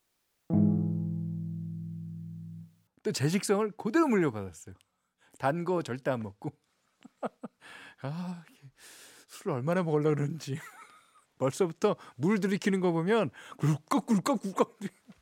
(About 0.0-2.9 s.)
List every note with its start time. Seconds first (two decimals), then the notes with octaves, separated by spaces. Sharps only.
0.50 G#2 E3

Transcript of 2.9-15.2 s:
또제 식성을 그대로 물려받았어요. 단거 절대 안 먹고. 아, 술을 얼마나 먹으려고 그러는지. 벌써부터 물 들이키는 거 보면 굴꺽 굴꺽 굴꺽.